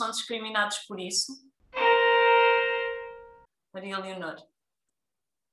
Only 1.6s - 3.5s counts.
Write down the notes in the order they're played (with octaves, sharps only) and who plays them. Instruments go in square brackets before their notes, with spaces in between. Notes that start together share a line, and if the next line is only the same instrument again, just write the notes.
[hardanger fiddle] A#4 C5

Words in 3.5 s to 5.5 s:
Maria Leonor?